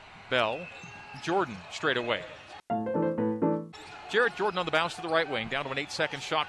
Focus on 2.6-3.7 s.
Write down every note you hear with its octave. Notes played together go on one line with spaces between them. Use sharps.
A2 F5
C5
E3 A3 D4
C5
A2 B4
E3 A3 D4